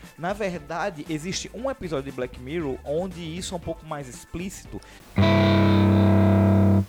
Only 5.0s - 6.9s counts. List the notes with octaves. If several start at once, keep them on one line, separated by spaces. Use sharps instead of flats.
G2 E4